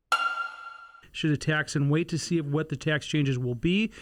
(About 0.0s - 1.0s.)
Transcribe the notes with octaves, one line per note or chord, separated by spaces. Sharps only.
F6